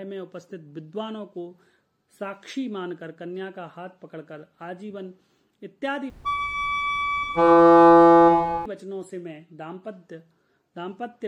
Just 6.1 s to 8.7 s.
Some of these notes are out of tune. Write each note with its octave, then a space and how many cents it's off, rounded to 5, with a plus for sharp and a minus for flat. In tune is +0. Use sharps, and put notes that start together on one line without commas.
D6 -40
E3 +40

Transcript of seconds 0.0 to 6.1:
में उपस्थित विद्वानों को साक्षी मानकर कन्या का हाथ पकड़कर आजीवन इत्यादि